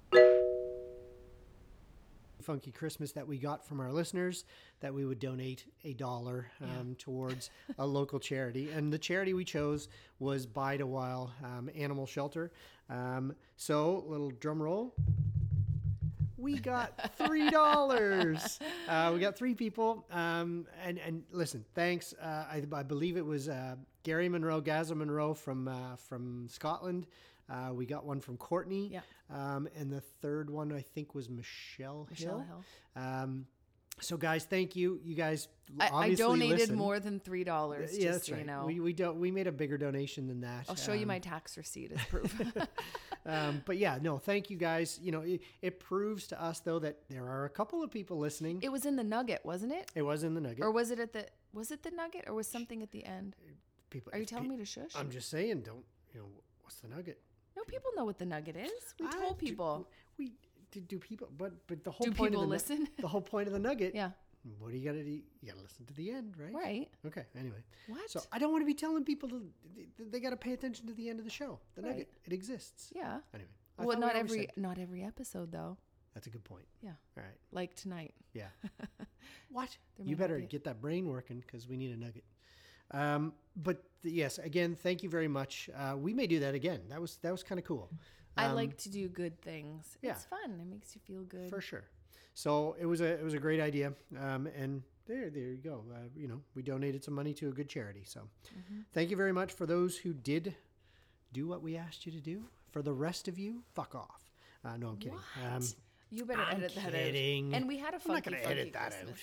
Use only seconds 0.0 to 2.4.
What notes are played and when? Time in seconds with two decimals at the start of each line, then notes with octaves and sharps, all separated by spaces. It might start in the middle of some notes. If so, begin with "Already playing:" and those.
0.13 F#4 B4 D#5